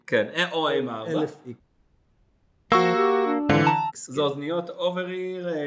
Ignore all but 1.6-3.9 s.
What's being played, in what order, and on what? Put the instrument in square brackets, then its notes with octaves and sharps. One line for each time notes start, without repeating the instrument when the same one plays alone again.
[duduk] F3 [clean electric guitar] A#3 [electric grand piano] F#4 C#6 E6
[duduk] G4
D4
[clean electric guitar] G#2 C4 F4 [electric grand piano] D3 E3
[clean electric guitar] A5 [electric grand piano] A#5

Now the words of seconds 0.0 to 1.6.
כן, או M4. אלף X.